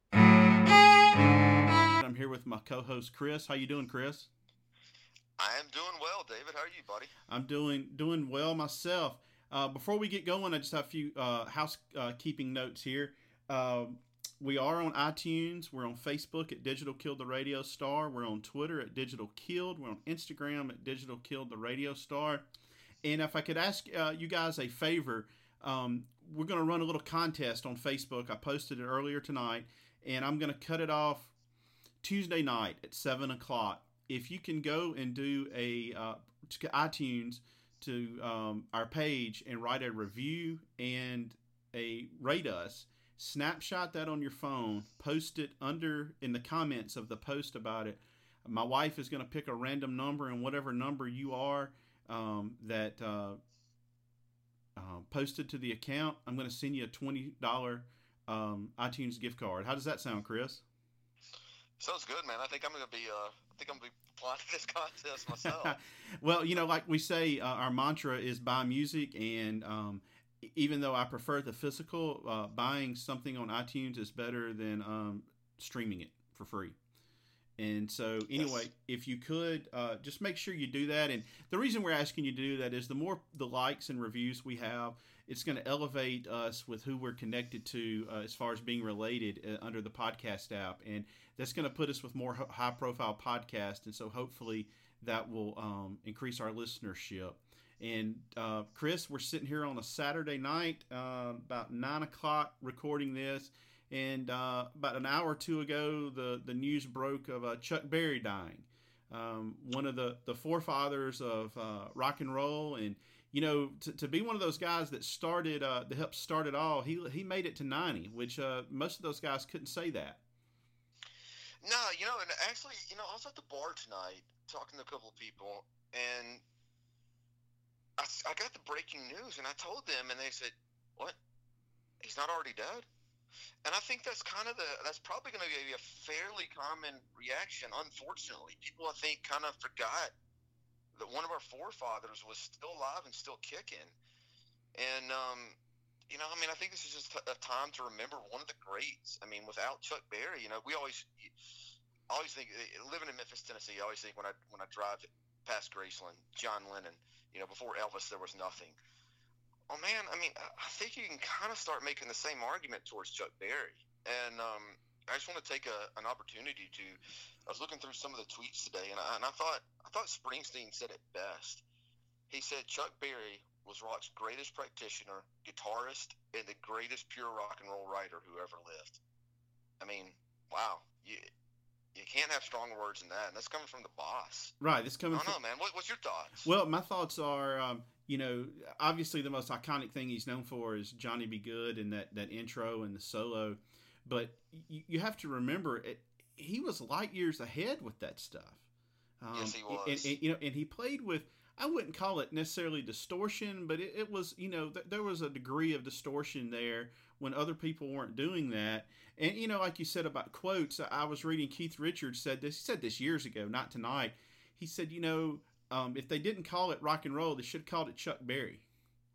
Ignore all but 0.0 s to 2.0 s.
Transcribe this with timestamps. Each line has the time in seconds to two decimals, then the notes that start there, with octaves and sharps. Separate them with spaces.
0.12 A2 F#3
0.67 G#4
1.13 G#2 D3
1.70 E4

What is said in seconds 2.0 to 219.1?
I'm here with my co-host Chris. How you doing, Chris? I am doing well, David. How are you, buddy? I'm doing doing well myself. Uh, before we get going, I just have a few uh, housekeeping notes here. Uh, we are on iTunes. We're on Facebook at Digital Killed the Radio Star. We're on Twitter at Digital Killed. We're on Instagram at Digital Killed the Radio Star. And if I could ask uh, you guys a favor, um, we're going to run a little contest on Facebook. I posted it earlier tonight, and I'm going to cut it off Tuesday night at seven o'clock. If you can go and do a uh, to iTunes to um, our page and write a review and a rate us, snapshot that on your phone, post it under in the comments of the post about it. My wife is going to pick a random number, and whatever number you are um, that uh, uh, posted to the account, I'm going to send you a twenty dollar um, iTunes gift card. How does that sound, Chris? Sounds good, man. I think I'm going to be. Uh, I think I'm going to be applying to this contest myself. well, you know, like we say, uh, our mantra is buy music, and um, even though I prefer the physical, uh, buying something on iTunes is better than um, streaming it for free. And so, anyway, yes. if you could uh, just make sure you do that. And the reason we're asking you to do that is the more the likes and reviews we have, it's going to elevate us with who we're connected to uh, as far as being related uh, under the podcast app. And that's going to put us with more high profile podcasts. And so, hopefully, that will um, increase our listenership. And uh, Chris, we're sitting here on a Saturday night, uh, about nine o'clock, recording this and uh, about an hour or two ago, the, the news broke of uh, Chuck Berry dying, um, one of the, the forefathers of uh, rock and roll. And, you know, to, to be one of those guys that started, uh, that helped start it all, he, he made it to 90, which uh, most of those guys couldn't say that. No, you know, and actually, you know, I was at the bar tonight talking to a couple of people, and I, I got the breaking news, and I told them, and they said, "What? He's not already dead?" And I think that's kind of the that's probably going to be a fairly common reaction. Unfortunately, people I think kind of forgot that one of our forefathers was still alive and still kicking. And um, you know, I mean, I think this is just a time to remember one of the greats. I mean, without Chuck Berry, you know, we always always think living in Memphis, Tennessee. I always think when I when I drive past Graceland, John Lennon. You know, before Elvis, there was nothing. Oh man, I mean, I think you can kind of start making the same argument towards Chuck Berry, and um, I just want to take a, an opportunity to. I was looking through some of the tweets today, and I, and I thought I thought Springsteen said it best. He said Chuck Berry was rock's greatest practitioner, guitarist, and the greatest pure rock and roll writer who ever lived. I mean, wow, you can't have stronger words than that, and that's coming from the boss. Right, this coming. I don't from, know, man. What, what's your thoughts? Well, my thoughts are. Um, you know, obviously the most iconic thing he's known for is Johnny B. Goode and that, that intro and the solo. But you, you have to remember, it, he was light years ahead with that stuff. Um, yes, he was. And, and, you know, and he played with. I wouldn't call it necessarily distortion, but it, it was, you know, th- there was a degree of distortion there when other people weren't doing that. And you know, like you said about quotes, I was reading Keith Richards said this. He said this years ago, not tonight. He said, you know, um, if they didn't call it rock and roll, they should have called it Chuck Berry.